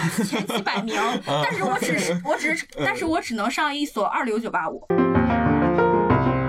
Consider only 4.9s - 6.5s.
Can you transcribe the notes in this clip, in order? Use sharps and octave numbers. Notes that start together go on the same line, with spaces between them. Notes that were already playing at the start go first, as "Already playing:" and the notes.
Already playing: F3 G4
C4
D#2
A#3
D3
F3
A#4
G#3
C2
C4